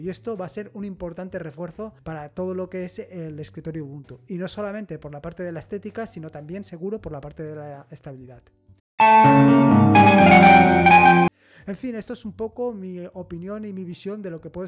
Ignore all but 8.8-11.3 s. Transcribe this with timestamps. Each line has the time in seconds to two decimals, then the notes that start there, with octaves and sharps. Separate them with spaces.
9.00 A3 A5
9.24 C#3
9.48 A#3
9.71 G#2
9.95 G3 G#5
10.06 G#5
10.18 F2 G5
10.26 F5
10.31 F#5
10.42 F#3 G5
10.66 F2
10.86 G5
10.90 F3 G#5
11.05 G5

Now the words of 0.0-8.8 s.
y esto va a ser un importante refuerzo para todo lo que es el escritorio Ubuntu y no solamente por la parte de la estética, sino también seguro por la parte de la estabilidad.